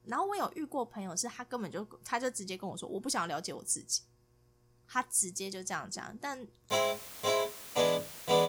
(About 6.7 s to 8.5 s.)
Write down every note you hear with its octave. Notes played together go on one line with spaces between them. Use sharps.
G#3 C4 E4
G#3 C4 E4
E3 G#3 B3 D4
E3 G#3 B3 D4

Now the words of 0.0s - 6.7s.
然后我有遇过朋友，是他根本就他就直接跟我说，我不想要了解我自己，他直接就这样讲，但